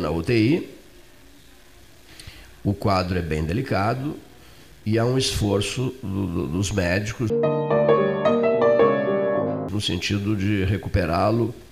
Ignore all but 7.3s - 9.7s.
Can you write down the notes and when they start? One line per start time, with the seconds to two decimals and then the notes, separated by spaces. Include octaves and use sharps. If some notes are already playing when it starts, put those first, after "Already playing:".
Already playing: D3 A#3
7.43 D3 D#5
7.70 D2 D5
7.89 C#5
7.98 G3
8.25 A#3 D#5
8.43 E5
8.53 B2
8.62 D5
8.79 C#2 C#5
9.07 G3
9.35 G#1